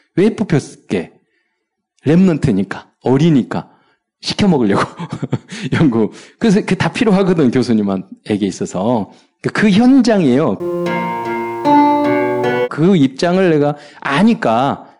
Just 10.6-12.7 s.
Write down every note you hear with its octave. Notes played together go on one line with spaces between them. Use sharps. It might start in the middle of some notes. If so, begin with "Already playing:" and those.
Already playing: F3
A#2
A#2
D4
B2
B3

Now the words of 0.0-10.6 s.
왜 뽑혔을게? 랩런트니까. 어리니까. 시켜 먹으려고. 연구. 그래서 그다 필요하거든, 교수님에게 있어서. 그, 그 현장이에요.